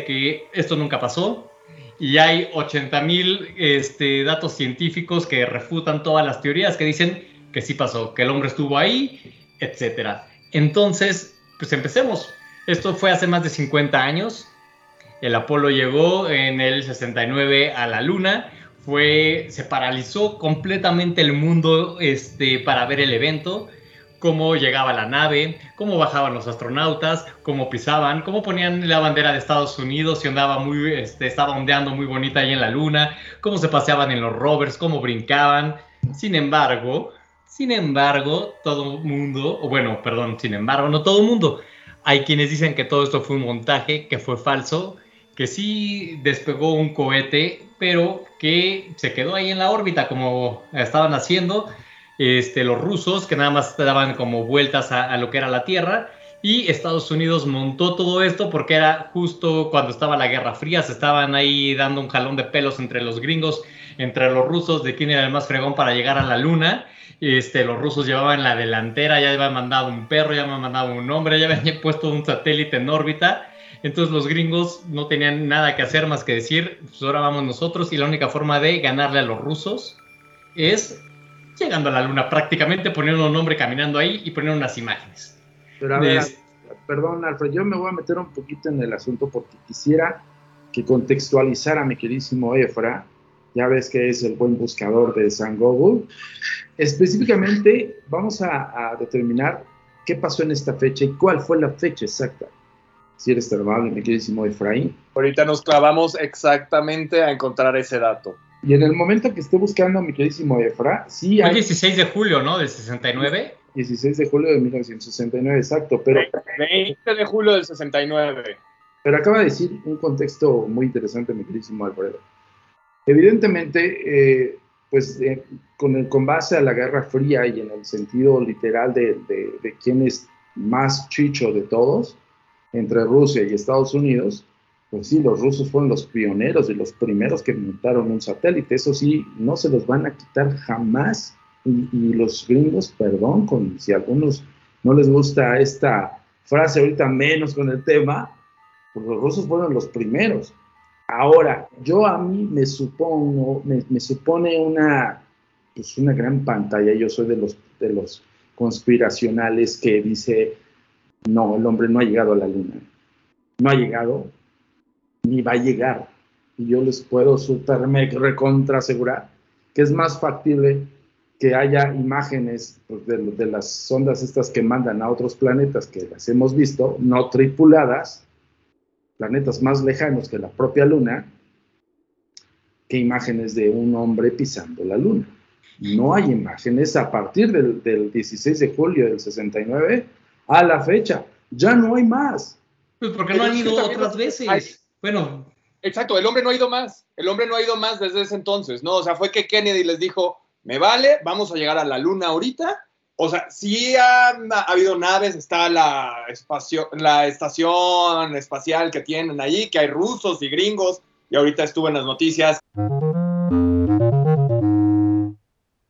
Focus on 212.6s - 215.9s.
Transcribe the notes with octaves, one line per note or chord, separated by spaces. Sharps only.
G#2
C#3
D#3
F3
F2
G#2
A#2
C#3
D#3
C#3
A#2
G#2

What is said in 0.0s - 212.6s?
que esto nunca pasó y hay 80 mil este, datos científicos que refutan todas las teorías que dicen que sí pasó, que el hombre estuvo ahí, etc. Entonces, pues empecemos. Esto fue hace más de 50 años. El Apolo llegó en el 69 a la Luna. Fue, se paralizó completamente el mundo este, para ver el evento. Cómo llegaba la nave, cómo bajaban los astronautas, cómo pisaban, cómo ponían la bandera de Estados Unidos y andaba muy, este, estaba ondeando muy bonita ahí en la luna, cómo se paseaban en los rovers, cómo brincaban. Sin embargo, sin embargo, todo mundo, o bueno, perdón, sin embargo, no todo mundo, hay quienes dicen que todo esto fue un montaje, que fue falso, que sí despegó un cohete, pero que se quedó ahí en la órbita como estaban haciendo este, los rusos, que nada más daban como vueltas a, lo que era la Tierra. Y Estados Unidos montó todo esto porque era justo cuando estaba la Guerra Fría, se estaban ahí dando un jalón de pelos entre los gringos, entre los rusos, de quién era el más fregón para llegar a la Luna. Este, los rusos llevaban la delantera, ya habían mandado un perro, ya habían mandado un hombre, ya habían puesto un satélite en órbita. Entonces los gringos no tenían nada que hacer más que decir, pues ahora vamos nosotros y la única forma de ganarle a los rusos es llegando a la luna, prácticamente poniendo un hombre caminando ahí y poniendo unas imágenes. Pero perdón Alfred, yo me voy a meter un poquito en el asunto porque quisiera que contextualizara a mi queridísimo Efra ya ves que es el buen buscador de San Google. Específicamente, vamos a, determinar qué pasó en esta fecha y cuál fue la fecha exacta. Si eres tan amable, mi queridísimo Efraín. Ahorita nos clavamos exactamente a encontrar ese dato. Y en el momento que esté buscando a mi queridísimo Efra, sí hay... 16 de julio, ¿no? Del 69. 16 de julio de 1969, exacto, pero... 20 de julio del 69. Pero acaba de decir un contexto muy interesante, mi queridísimo Alfredo. Evidentemente, eh, pues eh, con, base a la Guerra Fría y en el sentido literal de, quién es más chicho de todos, entre Rusia y Estados Unidos, pues sí, los rusos fueron los pioneros y los primeros que montaron un satélite. Eso sí, no se los van a quitar jamás. Y, los gringos, perdón, con, si a algunos no les gusta esta frase ahorita menos con el tema, pues los rusos fueron los primeros. Ahora, yo a mí me supongo, me, supone una, pues una gran pantalla. Yo soy de los, de los conspiracionales que dice, no, el hombre no ha llegado a la luna. No ha llegado, ni va a llegar. Y yo les puedo superme recontra asegurar que es más factible que haya imágenes pues, de, las sondas estas que mandan a otros planetas que las hemos visto, no tripuladas, planetas más lejanos que la propia Luna, que imágenes de un hombre pisando la Luna. No hay imágenes a partir del, 16 de julio del 69 a la fecha. Ya no hay más. Pues porque no han ido otras veces. Bueno, exacto, el hombre no ha ido más. El hombre no ha ido más desde ese entonces, ¿no? O sea, fue que Kennedy les dijo, me vale, vamos a llegar a la luna ahorita. O sea, sí ha, ha habido naves, está la, espacio, la estación espacial que tienen allí, que hay rusos y gringos, y ahorita estuvo en las noticias